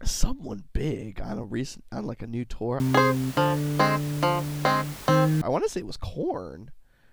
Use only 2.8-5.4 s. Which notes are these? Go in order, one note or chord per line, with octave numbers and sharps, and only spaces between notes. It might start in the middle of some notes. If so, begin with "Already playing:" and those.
Already playing: C3
G#4 C5
D3 F3
G#3 C4
F3
G#3 C4
D#3 C4